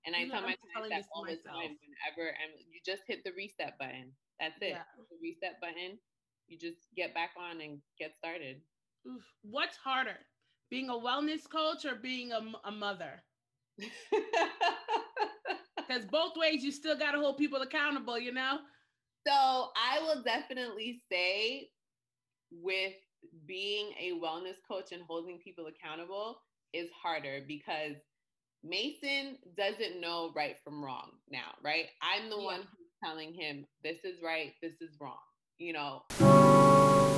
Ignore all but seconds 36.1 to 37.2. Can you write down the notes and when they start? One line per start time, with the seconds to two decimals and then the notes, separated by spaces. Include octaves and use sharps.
36.20 B2 D3 G3 C#4 E4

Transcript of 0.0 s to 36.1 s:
And I You know, tell my I'm clients this that to all the time. Whenever and you just hit the reset button. That's it. Yeah. The reset button. You just get back on and get started. Oof. What's harder, being a wellness coach or being a, a mother? Because both ways, you still got to hold people accountable. You know. So I will definitely say, with being a wellness coach and holding people accountable is harder because Mason doesn't know right from wrong now, right? I'm the Yeah. one who's telling him this is right, this is wrong, you know,